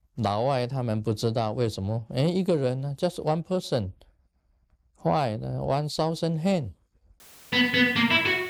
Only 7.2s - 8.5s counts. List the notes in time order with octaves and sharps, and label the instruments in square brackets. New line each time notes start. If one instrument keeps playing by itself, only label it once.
[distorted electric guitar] B3
B3
A#3
E4
F#4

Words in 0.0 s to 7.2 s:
老外他们不知道为什么，哎，一个人呢，just one person，why 呢？one thousand hand，